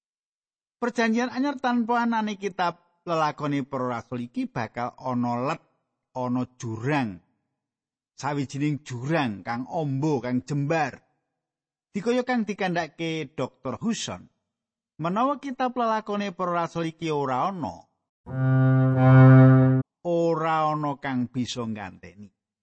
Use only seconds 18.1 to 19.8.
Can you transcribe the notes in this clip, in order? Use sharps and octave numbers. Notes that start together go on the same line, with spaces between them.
C3
C3